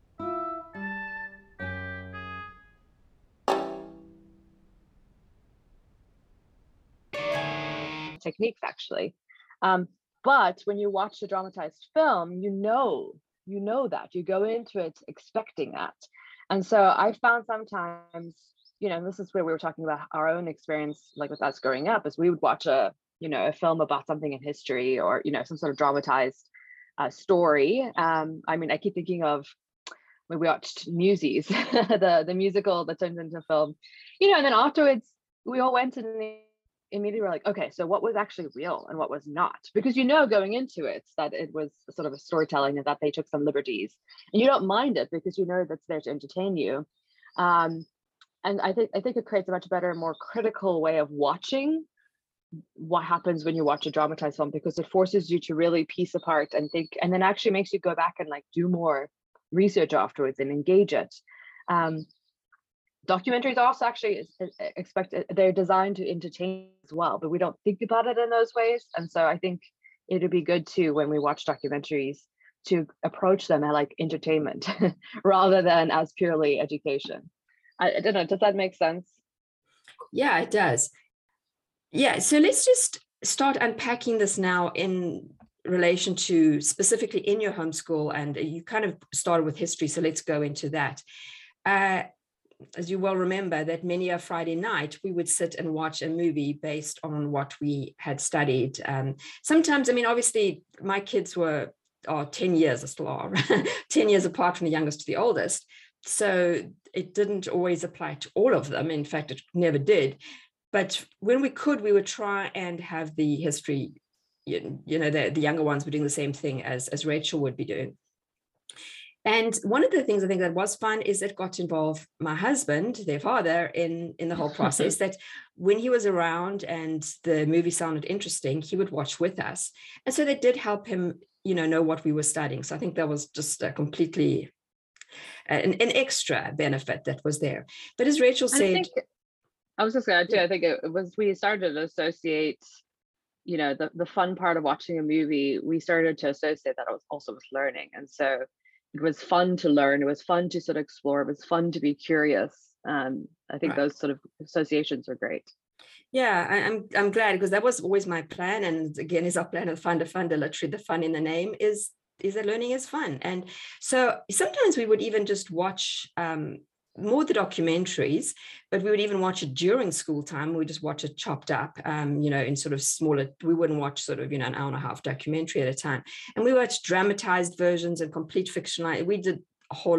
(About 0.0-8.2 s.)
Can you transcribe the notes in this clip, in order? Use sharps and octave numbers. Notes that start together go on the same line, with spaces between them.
E4 F4 E5
G3 A5
F#2 G4 G#5
G#4
E3 G3 C#4
D#3 C#5 D5
A2 D3 G#5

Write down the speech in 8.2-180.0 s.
techniques, actually. Um, but when you watch a dramatized film, you know, you know that you go into it expecting that. And so I found sometimes, you know, this is where we were talking about our own experience, like with us growing up, is we would watch a, you know, a film about something in history or, you know, some sort of dramatized uh, story. Um, I mean, I keep thinking of when we watched Newsies, the the musical that turned into a film, you know, and then afterwards we all went and immediately were like, okay, so what was actually real and what was not? Because you know going into it that it was sort of a storytelling and that they took some liberties, and you don't mind it because you know that's there to entertain you. Um, and I think I think it creates a much better, more critical way of watching what happens when you watch a dramatized film because it forces you to really piece apart and think, and then actually makes you go back and like do more research afterwards and engage it. Um, documentaries also actually uh, uh, expect uh, they're designed to entertain as well, but we don't think about it in those ways. And so I think it'd be good too when we watch documentaries to approach them at like entertainment rather than as purely education. I, I don't know. Does that make sense? Yeah, it does. Yeah. So let's just start unpacking this now in relation to specifically in your homeschool. And you kind of started with history. So let's go into that. Uh, as you well remember, that many a Friday night we would sit and watch a movie based on what we had studied. Um, sometimes, I mean, obviously, my kids were oh, 10 years, still are 10 years apart from the youngest to the oldest. So it didn't always apply to all of them. In fact, it never did. But when we could, we would try and have the history, you, you know, the, the younger ones were doing the same thing as, as Rachel would be doing. And one of the things I think that was fun is it got to involve my husband, their father, in, in the whole process. that when he was around and the movie sounded interesting, he would watch with us. And so they did help him, you know, know what we were studying. So I think that was just a completely an, an extra benefit that was there. But as Rachel said, I, think, I was just going to. I think it was we started to associate you know the, the fun part of watching a movie we started to associate that was also with learning and so it was fun to learn it was fun to sort of explore it was fun to be curious um, i think right. those sort of associations are great yeah I, am I'm, I'm glad because that was always my plan and again is our plan of Funda Funda literally the fun in the name is is that learning is fun and so sometimes we would even just watch um, more the documentaries, but we would even watch it during school time. We just watch it chopped up, um, you know, in sort of smaller. We wouldn't watch sort of you know an hour and a half documentary at a time, and we watched dramatized versions and complete fiction. We did a whole